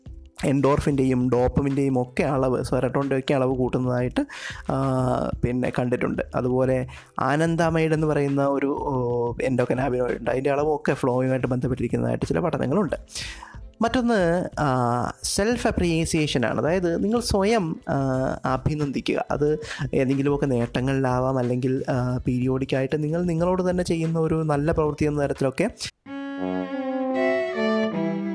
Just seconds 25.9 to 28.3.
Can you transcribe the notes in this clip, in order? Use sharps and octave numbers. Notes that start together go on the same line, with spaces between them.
C#4
F#2
C4
F#4 E5
A3 D5
E3 G3 E4